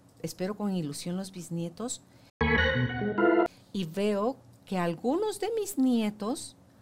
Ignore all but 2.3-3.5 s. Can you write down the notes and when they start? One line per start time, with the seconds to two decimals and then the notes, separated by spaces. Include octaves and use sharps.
2.41 D#2 A#3 A4 G#5 B5 C#6
2.58 C5 F#6 A#6
2.75 B2
2.89 F#5
3.01 G#3
3.18 E4 F4 A4 B4 F5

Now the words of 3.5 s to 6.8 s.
y veo que algunos de mis nietos